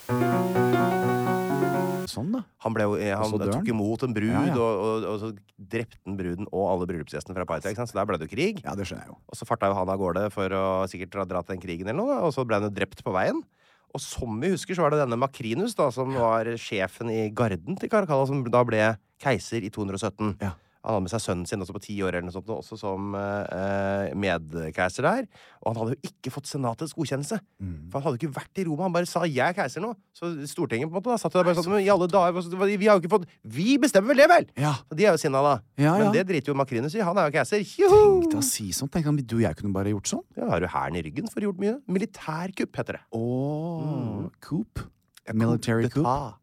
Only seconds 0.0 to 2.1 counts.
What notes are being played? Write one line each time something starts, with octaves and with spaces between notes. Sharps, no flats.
B2
F4
F#3
B2 F#4
F4
F#3
F#4
B2
F#4
F#3 F#4
C#3
F4
F#3